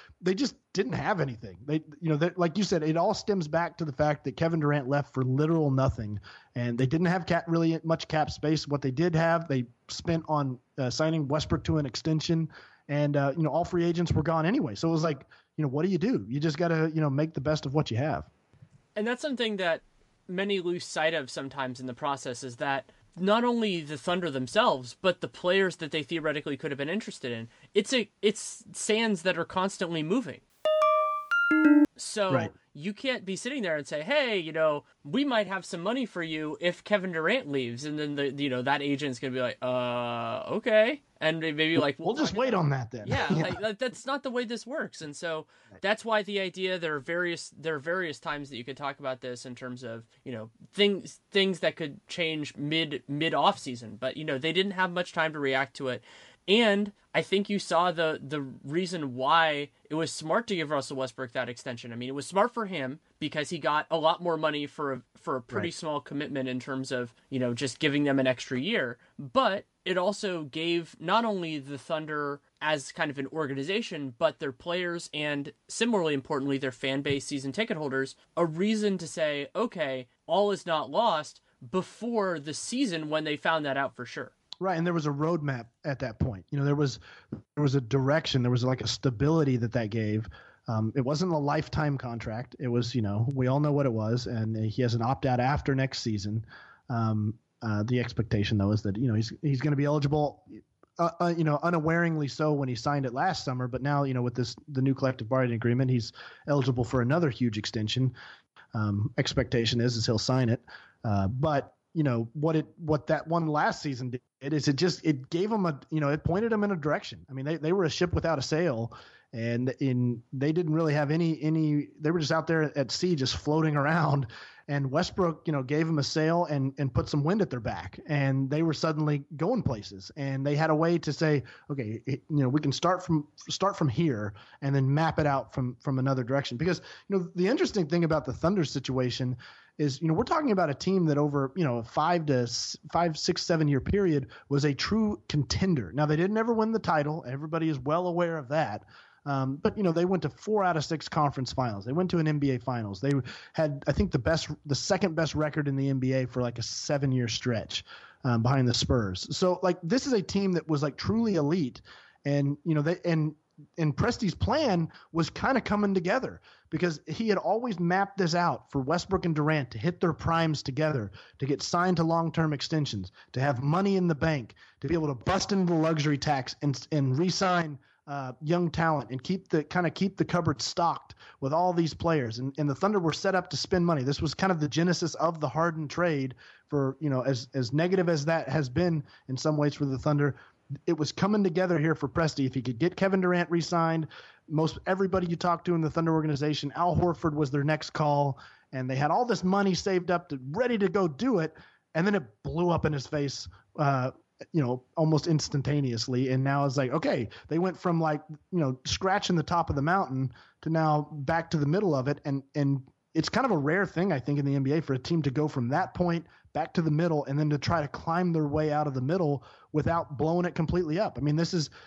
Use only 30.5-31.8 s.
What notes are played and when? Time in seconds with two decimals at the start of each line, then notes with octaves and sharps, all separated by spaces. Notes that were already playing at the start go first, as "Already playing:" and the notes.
30.65 D#5
30.82 D6
31.31 F6
31.51 D#4
31.65 D4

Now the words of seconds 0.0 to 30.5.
they just didn't have anything. They, you know, like you said, it all stems back to the fact that Kevin Durant left for literal nothing, and they didn't have cap, really much cap space. What they did have, they spent on uh, signing Westbrook to an extension and uh, you know all free agents were gone anyway. So it was like, you know, what do you do? You just got to you know make the best of what you have. And that's something that many lose sight of sometimes in the process is that not only the Thunder themselves, but the players that they theoretically could have been interested in. It's a it's sands that are constantly moving.